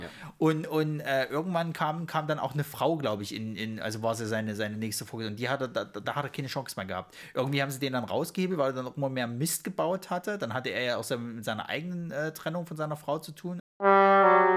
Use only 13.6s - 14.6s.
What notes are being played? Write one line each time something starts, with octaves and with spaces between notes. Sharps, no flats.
G3
F#3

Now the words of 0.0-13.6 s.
Ja. Und, und äh, irgendwann kam, kam dann auch eine Frau, glaube ich, in, in, also war sie seine, seine nächste Folge. Und die hatte, da, da hat er keine Chance mehr gehabt. Irgendwie haben sie den dann rausgehebelt, weil er dann auch immer mehr Mist gebaut hatte. Dann hatte er ja auch mit seiner eigenen äh, Trennung von seiner Frau zu tun,